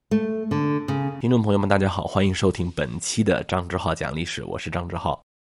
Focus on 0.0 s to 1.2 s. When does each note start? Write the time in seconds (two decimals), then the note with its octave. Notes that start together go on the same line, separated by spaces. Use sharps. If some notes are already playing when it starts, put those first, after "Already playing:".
0.11 A3
0.51 D3
0.88 C#3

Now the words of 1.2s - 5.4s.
听众朋友们，大家好，欢迎收听本期的张志浩讲历史，我是张志浩。